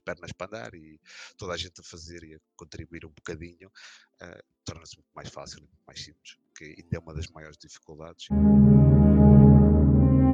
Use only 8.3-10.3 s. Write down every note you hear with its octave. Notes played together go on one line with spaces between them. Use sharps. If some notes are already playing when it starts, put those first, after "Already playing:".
Already playing: D#2 C#3 G#3
G#3
C4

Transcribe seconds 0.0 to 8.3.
pernas para andar e toda a gente a fazer e a contribuir um bocadinho, torna-se muito mais fácil e muito mais simples que ainda é uma das maiores dificuldades,